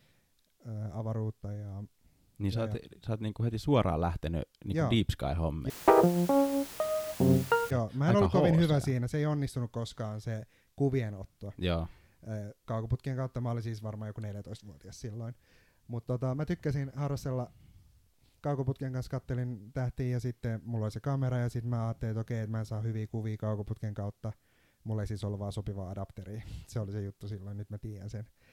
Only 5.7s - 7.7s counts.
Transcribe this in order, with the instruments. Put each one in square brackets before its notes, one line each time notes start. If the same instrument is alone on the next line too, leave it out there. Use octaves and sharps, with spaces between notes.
[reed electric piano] E4 G4 G#4 A#4 B4 D#5
F3
C#4
D#5
F#2 C3
A#4 F6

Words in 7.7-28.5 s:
Joo, mä en ollut kovin hyvä siinä, se ei onnistunut koskaan se kuvien otto. Joo. Kaukoputkien kautta mä olin siis varmaan joku 14-vuotias silloin. Mutta tota, mä tykkäsin harrastella kaukoputken kanssa kattelin tähtiä ja sitten mulla oli se kamera ja sitten mä ajattelin, että okei, että mä en saa hyviä kuvia kaukoputken kautta. Mulla ei siis ollut vaan sopivaa adapteria. se oli se juttu silloin, nyt mä tiedän sen.